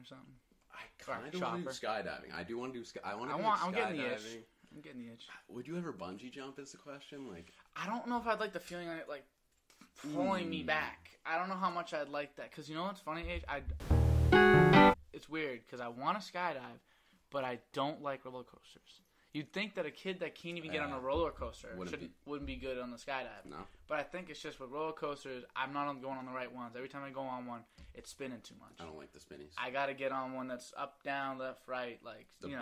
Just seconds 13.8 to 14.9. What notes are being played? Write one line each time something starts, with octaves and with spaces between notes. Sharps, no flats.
D#2 A#2
G#3 F#4 G#4
D3 F3
G3 B3 D4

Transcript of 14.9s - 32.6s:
it's weird because I want to skydive, but I don't like roller coasters. You'd think that a kid that can't even get on a roller coaster Wouldn't shouldn't, wouldn't be good on the skydive. no. But I think it's just with roller coasters, I'm not going on the right ones. Every time I go on one, it's spinning too much. I don't like the spinnies. I got to get on one that's up, down, left, right, like the you know,